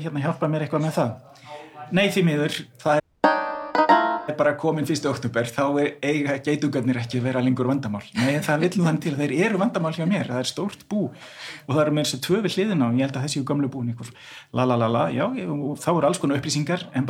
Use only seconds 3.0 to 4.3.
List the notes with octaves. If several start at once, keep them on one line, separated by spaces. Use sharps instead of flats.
D4 D#4 C#5 G5
D#4 B4
A3 E4 F4 A#5